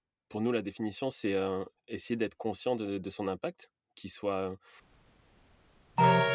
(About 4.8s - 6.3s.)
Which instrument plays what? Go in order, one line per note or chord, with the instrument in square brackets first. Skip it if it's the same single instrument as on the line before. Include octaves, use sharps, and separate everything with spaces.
[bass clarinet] C3 [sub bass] F3 [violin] A#4 C#5 [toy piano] A#5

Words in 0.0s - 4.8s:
Pour nous, la définition, c'est euh, essayer d'être conscient de, de, son impact, qu'il soit